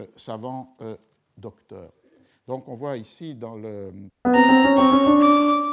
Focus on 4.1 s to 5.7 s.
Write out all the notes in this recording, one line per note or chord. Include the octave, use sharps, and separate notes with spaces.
B3
C4 A#5
C4
C#4
C4 C#6
C#4
D4
D6